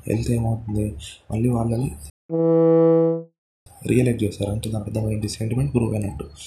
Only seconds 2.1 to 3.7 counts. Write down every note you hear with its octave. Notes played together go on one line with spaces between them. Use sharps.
E3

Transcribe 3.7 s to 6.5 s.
రియలెక్ట్ చేస్తారు. అంటే దాని అర్థమైంది సెంటిమెంట్ ప్రూవ్ అయినట్టు.